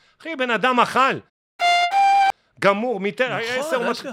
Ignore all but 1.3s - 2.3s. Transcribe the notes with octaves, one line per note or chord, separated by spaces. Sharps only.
F5
G5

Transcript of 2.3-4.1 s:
גמור, מת... עשר, הוא אשכרה.